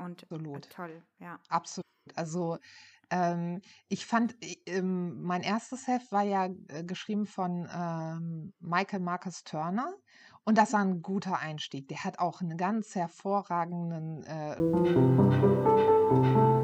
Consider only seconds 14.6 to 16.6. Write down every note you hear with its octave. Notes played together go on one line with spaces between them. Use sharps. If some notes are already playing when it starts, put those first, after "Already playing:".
Already playing: E3
F3
C3
G2
G3
A4
A4
C3
A3